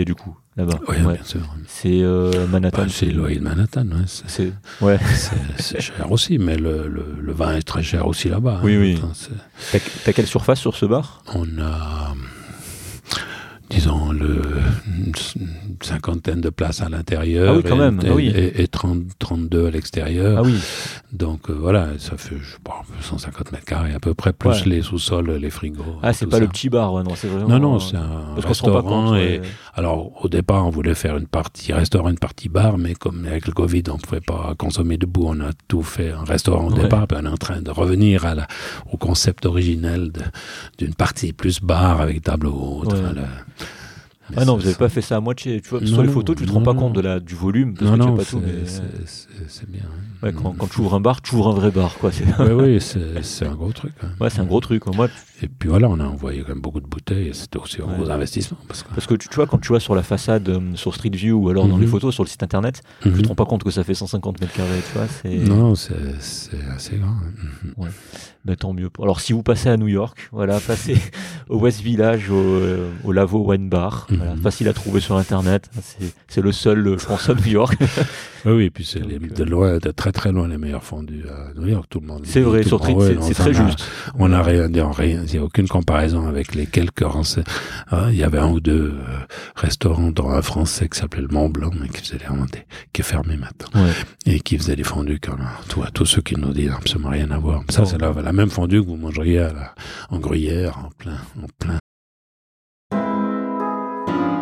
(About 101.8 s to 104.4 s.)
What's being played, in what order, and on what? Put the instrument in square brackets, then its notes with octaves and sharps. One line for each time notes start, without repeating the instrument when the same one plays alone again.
[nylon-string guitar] G#3 A#3 [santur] C4 E4 B4
[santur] G#4
[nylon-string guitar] F3 C#4 D4 [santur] F4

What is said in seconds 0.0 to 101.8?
du coup là-bas. Oui, Ouais. bien sûr. C'est euh, Manhattan. Bah, c'est le loyer de Manhattan. ouais, c'est- ouais. Cher aussi, mais le, le, le vin est très cher aussi là-bas. Oui, hein. oui. T'as quelle surface sur ce bar? On a, disons, le, une cinquantaine de places à l'intérieur Ah oui, quand et, même. Ah oui. et- et 30, 32 à l'extérieur. Ah oui. Donc euh, voilà, ça fait je sais pas, 150 mètres carrés à peu près, plus Ouais. les sous-sols, les frigos. Ah, c'est pas ça. le petit bar, ouais, non, c'est vraiment. Non, non, euh, c'est un Parce pas restaurant. compte. et, ouais. Alors, au départ, on voulait faire une partie restaurant, une partie bar, mais comme avec le Covid, on pouvait pas consommer debout, on a tout fait un restaurant au départ, puis on est en train de revenir à la, au concept originel d'une partie plus bar avec table haute. Ouais. Mais Ah non, vous avez pas fait ça à moitié. Tu vois, sur les photos, tu te non, rends pas compte de la, du volume. Parce Non, que tu non, pas tout, c'est- mais, bien. hein. ouais, quand, quand tu ouvres un bar, tu ouvres un vrai bar, quoi. C'est Oui, c'est un gros truc. hein. ouais, c'est un gros truc. Moi, Et puis voilà, on a envoyé quand même beaucoup de bouteilles, et c'était aussi un Ouais. gros investissement. Parce que, parce que tu, tu vois, quand tu vois sur la façade, euh, sur Street View ou alors dans Mhm. les photos sur le site internet, tu Mhm. te rends pas compte que ça fait 150 mètres carrés, tu vois. Non, c'est assez grand. Mhm. Mais tant mieux. Alors, si vous passez à New York, voilà, passez au West Village, au, euh, au Lavo Wine Bar. Voilà, Mhm. facile à trouver sur Internet. C'est, c'est le seul, je pense, à New York. Oui, oui, puis c'est euh, de loin, de très très loin les meilleurs fondus à New York, tout le monde. C'est vrai, sur Street, c'est, très a- juste. On n'a rien dit, rien, il n'y a aucune comparaison avec les quelques rense- hein, Il y avait un ou deux euh, restaurants, dont un français qui s'appelait le Mont Blanc, mais qui faisait remonter, qui est fermé maintenant, Ouais. et qui faisait des fondus quand même. Tout, tous ceux qui nous disent absolument rien à voir. Ça, Oh. c'est la, la même fondue que vous mangeriez à la, en gruyère, en plein, en plein,